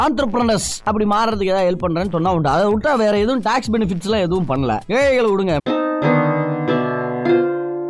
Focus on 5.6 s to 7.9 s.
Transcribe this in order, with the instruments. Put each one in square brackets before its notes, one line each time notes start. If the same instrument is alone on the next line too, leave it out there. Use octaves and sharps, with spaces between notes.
[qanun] C4 D#4 A5
D3 D#3 B3 D#4
B2 D5 E5 A5
F4 C5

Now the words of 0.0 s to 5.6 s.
ஆண்டர்பிரனர்ஸ் அப்படி மாறதுக்கு ஏதாவது ஹெல்ப் பண்றேன்னு சொன்னா உண்டு. அதை விட்டா வேற எதுவும் டாக்ஸ் பெனிஃபிட்ஸ் எல்லாம் எதுவும் பண்ணல. ஏழைகளை விடுங்க.